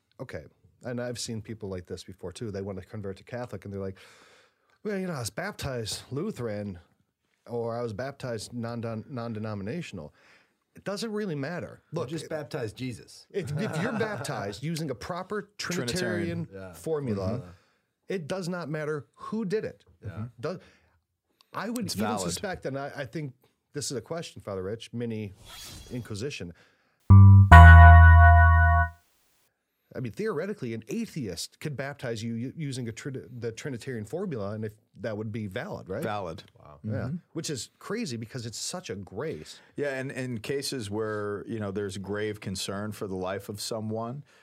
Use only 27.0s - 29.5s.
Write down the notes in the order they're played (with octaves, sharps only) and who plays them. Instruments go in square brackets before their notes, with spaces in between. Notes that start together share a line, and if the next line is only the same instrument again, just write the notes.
[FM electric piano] G2
E2 F5 B5 C#6 F#6 A#6